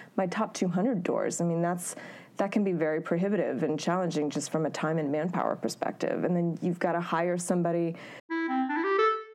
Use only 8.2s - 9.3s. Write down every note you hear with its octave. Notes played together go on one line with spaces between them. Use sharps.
E4
C4
D4
E4
G4
A4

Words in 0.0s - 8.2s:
my top 200 doors? I mean, that's that can be very prohibitive and challenging just from a time and manpower perspective. And then you've got to hire somebody